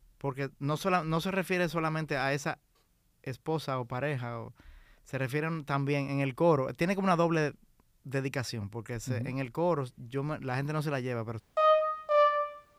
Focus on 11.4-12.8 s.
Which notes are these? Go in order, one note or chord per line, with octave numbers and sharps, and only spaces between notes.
D#5
D5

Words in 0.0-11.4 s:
porque no, sola- no se refiere solamente a esa esposa o pareja, o, se refieren también en el coro, tiene como una doble dedicación, porque se- en el coro yo me- la gente no se la lleva, pero